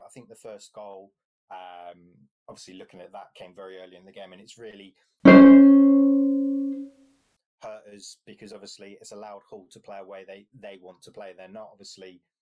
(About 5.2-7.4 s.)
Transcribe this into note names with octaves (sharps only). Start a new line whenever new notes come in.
C#4 C5